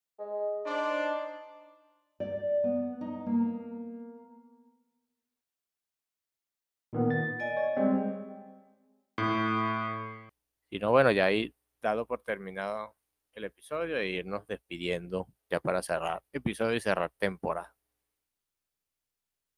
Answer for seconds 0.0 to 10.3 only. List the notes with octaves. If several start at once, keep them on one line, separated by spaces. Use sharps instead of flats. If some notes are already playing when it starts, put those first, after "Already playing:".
G#3
D4 D#4 C5 D5
D5
B3
D#4
A#3
A#2 D#3 B3
A6
D5 D#5 G#5
C#5
G3 G#3 C4
A2